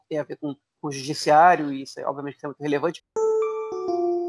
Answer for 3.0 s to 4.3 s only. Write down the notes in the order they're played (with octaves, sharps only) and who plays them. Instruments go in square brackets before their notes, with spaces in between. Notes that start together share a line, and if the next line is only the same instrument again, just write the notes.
[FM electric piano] A4
D6
F#4
F4